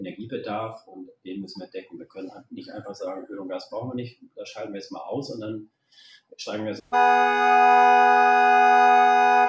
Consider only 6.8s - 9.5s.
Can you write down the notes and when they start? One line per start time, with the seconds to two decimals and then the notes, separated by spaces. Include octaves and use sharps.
6.93 B3 G#4 F#5 D#6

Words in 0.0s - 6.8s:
Energiebedarf und den müssen wir decken. Wir können halt nicht einfach sagen, Öl und Gas brauchen wir nicht, das schalten wir jetzt mal aus und dann steigen wir jetzt